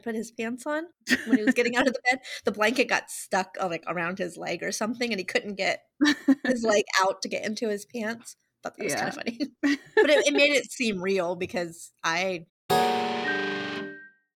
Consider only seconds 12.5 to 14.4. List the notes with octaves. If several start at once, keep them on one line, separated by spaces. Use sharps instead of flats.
A#2 G3 A3 F#4 G#4 A#4 C#5 A#5
G2 G6 A#6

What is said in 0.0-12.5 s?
put his pants on. When he was getting out of the bed, the blanket got stuck uh, like around his leg or something, and he couldn't get his leg out to get into his pants. Thought that was kind of funny, but it, it made it seem real because I